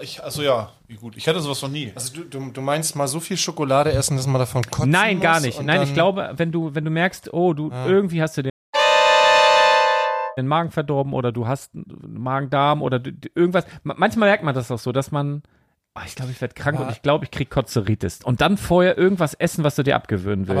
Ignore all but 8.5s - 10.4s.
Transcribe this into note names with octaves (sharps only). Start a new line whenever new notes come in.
B4 C5 D5 D#5 A5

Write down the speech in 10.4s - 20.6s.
den Magen verdorben oder du hast einen Magen-Darm oder du, irgendwas. Ma- Manchmal merkt man das auch so, dass man, oh, ich glaube, ich werde krank und ich glaube, ich krieg Kotzeritis. Und dann vorher irgendwas essen, was du dir abgewöhnen willst.